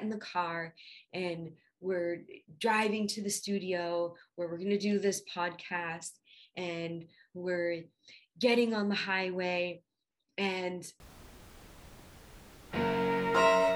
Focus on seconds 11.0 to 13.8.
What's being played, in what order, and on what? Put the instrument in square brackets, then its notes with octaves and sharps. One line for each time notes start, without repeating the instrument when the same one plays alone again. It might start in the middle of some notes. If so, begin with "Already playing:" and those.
[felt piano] F#1 [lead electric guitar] F#2 [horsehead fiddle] A#4
[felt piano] C5 C6 F6 [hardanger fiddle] E5 A#5